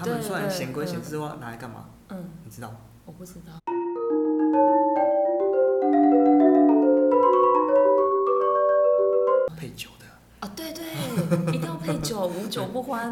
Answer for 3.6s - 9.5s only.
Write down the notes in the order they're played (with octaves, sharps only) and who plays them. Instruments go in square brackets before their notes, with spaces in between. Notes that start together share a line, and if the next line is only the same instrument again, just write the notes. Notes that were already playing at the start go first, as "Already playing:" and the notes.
[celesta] F4 A#5
F4
A#4
D#4
D#4
D#4
C#5 A5
E4
E4
D5 G5
D5
F4
G4
C5
G4
D4 F#5
F5
D4
F#5
B4 F5
D4 F#5
F#4 E5
D4 F5
A4 A#5
C5
C5
B4 B5
F#4 C6
C#6
B4 B5
D#4 A#5
C#5
B5
G4
G4 C#6
G4
B4 D6
D5 C#6
D5
D5
B4
G4
B4
C5 C6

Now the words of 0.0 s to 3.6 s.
他们虽然咸归咸，之后拿来干嘛？嗯，你知道？我不知道。